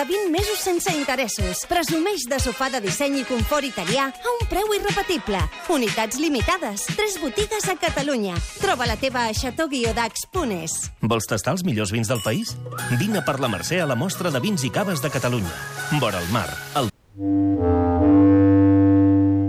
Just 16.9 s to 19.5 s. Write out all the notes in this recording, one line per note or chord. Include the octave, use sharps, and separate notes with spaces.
G2
F2
G2